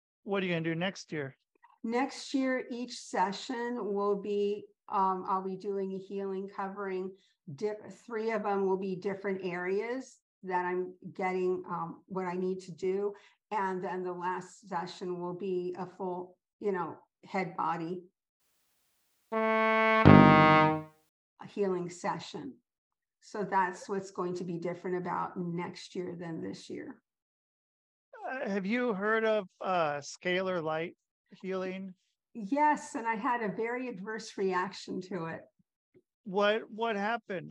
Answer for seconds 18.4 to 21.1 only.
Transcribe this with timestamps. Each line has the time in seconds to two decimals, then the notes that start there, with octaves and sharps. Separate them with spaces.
19.33 A3
20.05 G1 D#3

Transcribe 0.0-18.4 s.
What are you going to do next year? Next year, each session will be, um, I'll be doing a healing covering. Dip, three of them will be different areas that I'm getting um, what I need to do. And then the last session will be a full, you know, head body